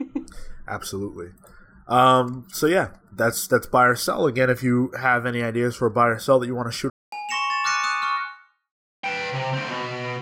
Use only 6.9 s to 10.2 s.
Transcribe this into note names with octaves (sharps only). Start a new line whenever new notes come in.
G#5
C6 C#6 A#6 C#7 E7 F7
A6 E7
D6 F6 F#6 A#6 C#7 D#7
D#6 F#6 D#7
C#6 F6
B4 G5
C3
D2 C4
B2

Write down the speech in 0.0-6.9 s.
Absolutely. Um, so yeah, that's that's buy or sell. Again, if you have any ideas for buy or sell that you want to shoot